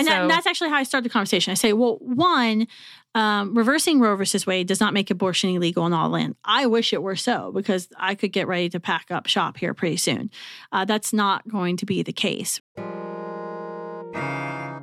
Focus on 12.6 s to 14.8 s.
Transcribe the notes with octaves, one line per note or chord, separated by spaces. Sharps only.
F3 G3 G#3 A#4
C#3 E3 D#4 F5